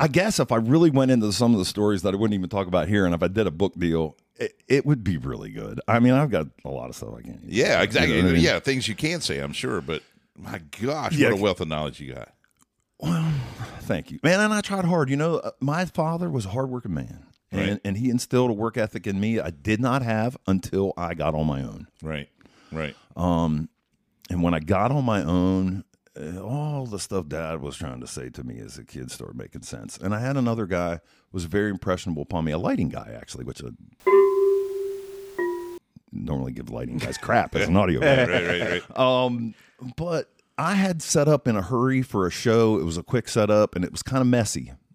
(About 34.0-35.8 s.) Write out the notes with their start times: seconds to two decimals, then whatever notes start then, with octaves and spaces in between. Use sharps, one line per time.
34.07 F#4
34.11 G4
35.39 F4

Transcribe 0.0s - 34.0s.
I guess if I really went into some of the stories that I wouldn't even talk about here, and if I did a book deal, it, it would be really good. I mean, I've got a lot of stuff I can't. yeah, say, exactly. you know I mean? Yeah, things you can say, I'm sure, but my gosh, Yeah. what a wealth of knowledge you got. Well, thank you, man. And I tried hard. You know, uh, my father was a hardworking man, and Right. and he instilled a work ethic in me I did not have until I got on my own. Right, right. Um, and when I got on my own, uh, all the stuff Dad was trying to say to me as a kid started making sense. And I had another guy was very impressionable upon me, a lighting guy actually, which I